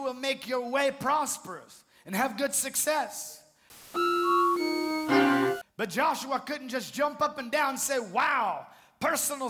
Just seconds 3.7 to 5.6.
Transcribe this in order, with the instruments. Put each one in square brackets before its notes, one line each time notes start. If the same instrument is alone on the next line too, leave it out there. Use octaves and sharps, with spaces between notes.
[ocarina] F4 [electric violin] E6 F6
[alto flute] C#6
[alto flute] D#4 [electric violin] C#7
[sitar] B2 F4 G4 [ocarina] C#4 [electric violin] F5 F#6